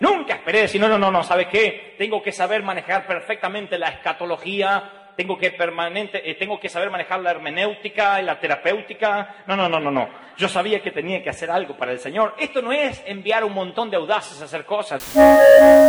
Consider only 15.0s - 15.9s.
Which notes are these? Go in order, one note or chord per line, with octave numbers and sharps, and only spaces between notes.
C#4 D#5
C#5
C#4